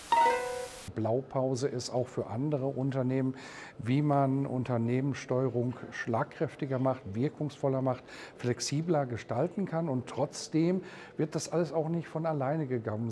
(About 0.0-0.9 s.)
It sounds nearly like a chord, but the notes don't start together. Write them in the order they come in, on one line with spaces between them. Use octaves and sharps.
A#5 E5 F#5 B4 C5